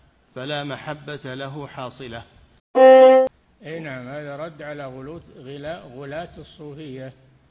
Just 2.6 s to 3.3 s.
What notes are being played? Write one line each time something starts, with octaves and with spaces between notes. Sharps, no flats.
C4